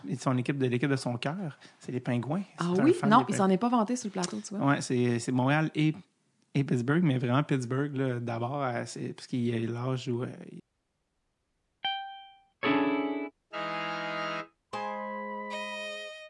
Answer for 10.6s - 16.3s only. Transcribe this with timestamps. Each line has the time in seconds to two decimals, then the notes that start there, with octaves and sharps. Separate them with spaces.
11.85 G5
12.63 C#4 D4 E4 G#4 A4 C#5
13.53 E3 G#3 D#4 G#4 E5 F6
14.73 G#3 C5 G#5 B5
15.51 D#5